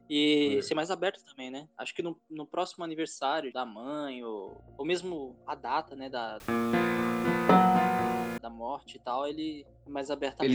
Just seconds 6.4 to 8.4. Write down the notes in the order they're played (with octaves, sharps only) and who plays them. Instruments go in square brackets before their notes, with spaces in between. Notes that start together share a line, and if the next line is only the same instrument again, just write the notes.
[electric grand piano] A#2
F3 B3 F4
A#2
F3 B3 F4
[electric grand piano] A#2 [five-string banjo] F#3
[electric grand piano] F3 B3 F4
A#2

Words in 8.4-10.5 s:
da morte e tal, ele mais abertamente.